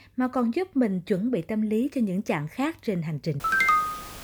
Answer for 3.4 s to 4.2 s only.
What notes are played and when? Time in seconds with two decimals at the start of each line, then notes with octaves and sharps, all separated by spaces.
3.44 E6
3.52 G6
3.60 C7
3.69 D#6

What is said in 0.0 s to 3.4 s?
mà còn giúp mình chuẩn bị tâm lý cho những chặng khác trên hành trình